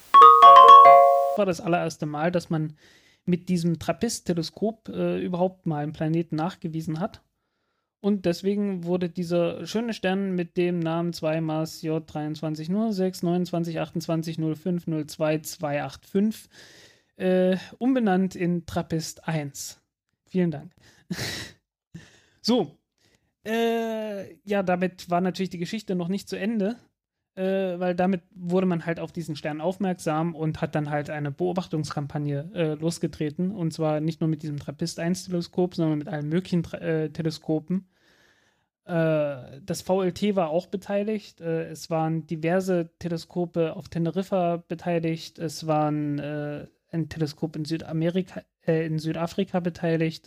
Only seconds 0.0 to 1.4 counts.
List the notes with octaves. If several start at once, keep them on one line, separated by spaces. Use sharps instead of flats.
C#6
A#4 D#6
C#5 F5 C#6
C6
A#4 C#6
C#5 F5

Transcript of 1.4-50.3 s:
war das allererste Mal, dass man mit diesem Trappist-Teleskop äh, überhaupt mal einen Planeten nachgewiesen hat. Und deswegen wurde dieser schöne Stern mit dem Namen 2 Mars J23 06 29 28 05 02 285 äh, umbenannt in Trappist 1. Vielen Dank. so. Äh, ja, damit war natürlich die Geschichte noch nicht zu Ende, äh, weil damit wurde man halt auf diesen Stern aufmerksam und hat dann halt eine Beobachtungskampagne äh, losgetreten. Und zwar nicht nur mit diesem Trappist-1-Teleskop, sondern mit allen möglichen Tra äh, Teleskopen. Äh, das VLT war auch beteiligt. es waren diverse Teleskope auf Teneriffa beteiligt. Es waren ein Teleskop in Südamerika, äh, in Südafrika beteiligt,